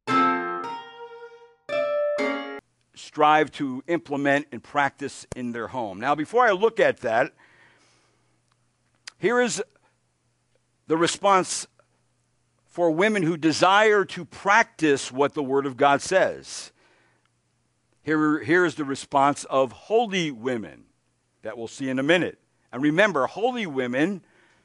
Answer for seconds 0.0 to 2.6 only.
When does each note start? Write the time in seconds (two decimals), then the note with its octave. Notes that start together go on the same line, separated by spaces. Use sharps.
0.07 F3 A#3 C4 A4 A5
0.64 A#4
1.69 D5 E5
2.18 A#3 C#4 G#4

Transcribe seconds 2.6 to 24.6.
strive to implement, and practice in their home. Now, before I look at that, here is the response for women who desire to practice what the Word of God says. Here, here is the response of holy women that we'll see in a minute. And remember, holy women